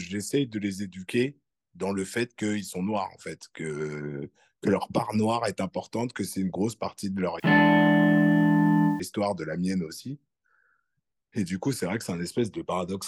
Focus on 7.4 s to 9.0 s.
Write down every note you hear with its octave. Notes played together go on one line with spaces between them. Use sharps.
E3 G#3 D4 F#5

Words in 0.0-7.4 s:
j'essaye de les éduquer dans le fait qu'ils sont noirs, en fait, que, que leur part noire est importante, que c'est une grosse partie de leur